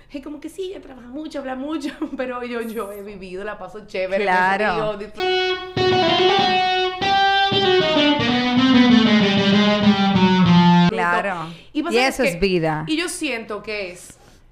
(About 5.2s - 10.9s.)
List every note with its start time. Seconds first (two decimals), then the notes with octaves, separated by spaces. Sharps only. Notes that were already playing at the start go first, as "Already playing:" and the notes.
Already playing: F#4
5.77 F#4
5.92 F#4
6.03 E4
6.09 F4
6.19 F#4
6.29 G4
6.39 F#4
7.02 G4
7.53 G4
7.65 F#4
7.81 D#4
7.96 D4
8.20 A#3
8.28 B3
8.58 C4
8.74 B3
8.91 A3
9.06 G#3
9.21 G3
9.37 G3
9.53 G#3
9.83 G3
10.15 F#3
10.46 F3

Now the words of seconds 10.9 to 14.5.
claro. Y que eso es vida. Y yo siento que es